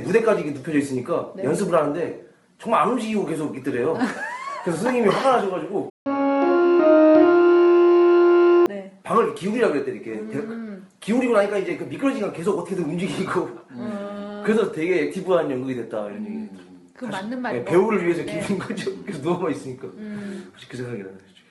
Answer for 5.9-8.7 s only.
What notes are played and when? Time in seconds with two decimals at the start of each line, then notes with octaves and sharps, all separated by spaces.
6.06 C#4
6.42 F4
6.79 D#4
7.15 F4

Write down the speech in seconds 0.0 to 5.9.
무대까지 이게 눕혀져 있으니까 음. 네. 연습을 하는데 정말 안 움직이고 계속 있더래요 그래서 선생님이 화가 나셔가지고